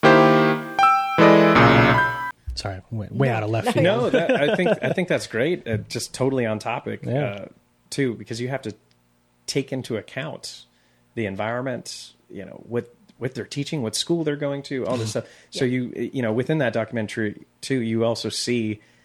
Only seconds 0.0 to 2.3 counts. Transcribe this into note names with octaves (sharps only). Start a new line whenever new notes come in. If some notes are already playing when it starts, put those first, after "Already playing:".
D#3 A#3 E4 G4 C5 G6
G5 E6
E3 G#3 E4 A4 D5 D#5
B1 A#2 C#3
B5 G6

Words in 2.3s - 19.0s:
sorry, way, way No, out of left field. no, that, I think I think that's great. Uh, just totally on topic, Yeah. uh, too, because you have to take into account the environment. You know, what what they're teaching, what school they're going to, all this stuff. So Yeah. you you know within that documentary too, you also see